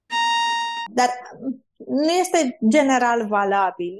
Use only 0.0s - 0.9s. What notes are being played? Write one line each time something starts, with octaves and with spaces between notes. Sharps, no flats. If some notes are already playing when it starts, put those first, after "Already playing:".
A#5